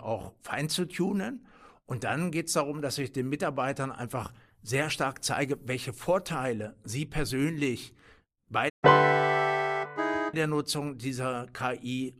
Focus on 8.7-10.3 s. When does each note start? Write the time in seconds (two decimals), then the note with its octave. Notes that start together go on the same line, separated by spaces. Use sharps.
8.84 D3 G4 A4 B4 E5 C6
9.97 D#4 E4 G#4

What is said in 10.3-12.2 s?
der Nutzung dieser KI